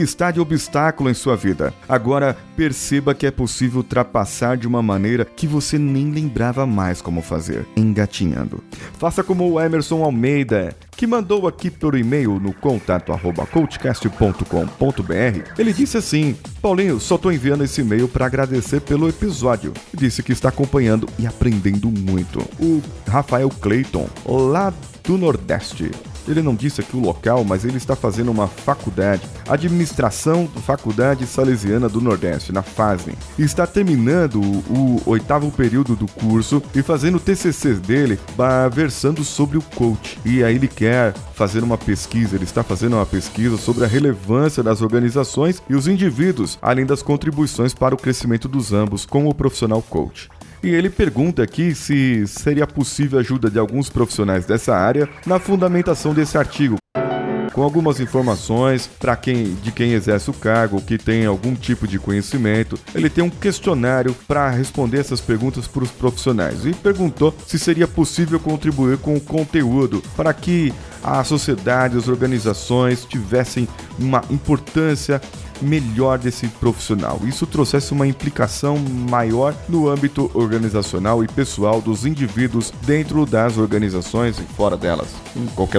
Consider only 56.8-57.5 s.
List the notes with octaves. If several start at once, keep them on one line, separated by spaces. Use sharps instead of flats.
D2 C3 F#3 A3 E5
F#5
C3 F#3 A3